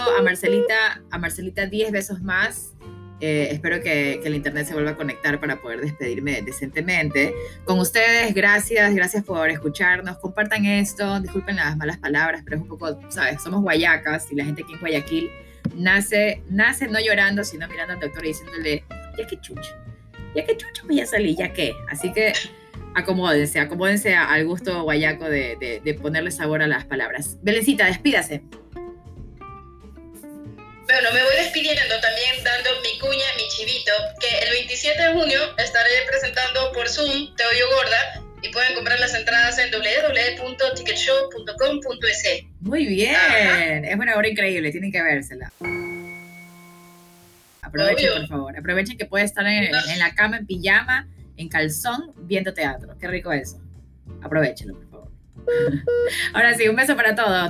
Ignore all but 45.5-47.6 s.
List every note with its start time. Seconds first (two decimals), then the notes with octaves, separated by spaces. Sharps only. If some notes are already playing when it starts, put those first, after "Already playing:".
45.61 F3 C#7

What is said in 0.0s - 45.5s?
A Marcelita, a Marcelita 10 besos más. Eh, espero que, que, el internet se vuelva a conectar para poder despedirme decentemente. Con ustedes, gracias, gracias por escucharnos. Compartan esto, disculpen las malas palabras, pero es un poco, ¿sabes? Somos guayacas y la gente aquí en Guayaquil nace, nace no llorando, sino mirando al doctor y diciéndole, ya que chucho, ya que chucho me ya salí, ya qué. Así que acomódense, acomódense al gusto guayaco de, de, de ponerle sabor a las palabras. Belencita, despídase. Bueno, me voy despidiendo también dando mi cuña, mi chivito, que el 27 de junio estaré presentando por Zoom Te Oyo Gorda y pueden comprar las entradas en www.ticketshow.com.es. Muy bien, es una obra increíble, tienen que vérsela.